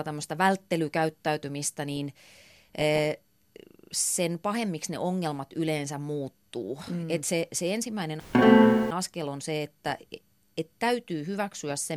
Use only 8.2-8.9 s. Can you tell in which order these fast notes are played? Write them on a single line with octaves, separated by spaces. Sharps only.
B2 C4 A3